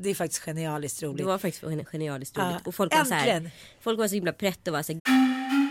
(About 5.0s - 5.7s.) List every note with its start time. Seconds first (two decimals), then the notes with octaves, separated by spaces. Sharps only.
5.07 C4
5.50 C#4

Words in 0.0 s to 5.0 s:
Det är faktiskt genialiskt roligt. Det var faktiskt en genialiskt roligt. Ja, Och folk var, så här, folk var så himla pretto och var så här,